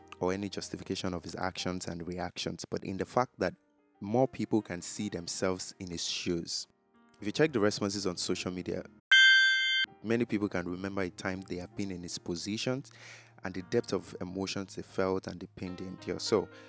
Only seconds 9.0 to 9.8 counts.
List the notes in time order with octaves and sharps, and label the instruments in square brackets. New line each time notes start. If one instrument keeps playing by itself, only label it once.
[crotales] G6 C7 G7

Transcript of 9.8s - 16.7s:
many people can remember a time they have been in his positions and the depth of emotions they felt and the pain they endured. So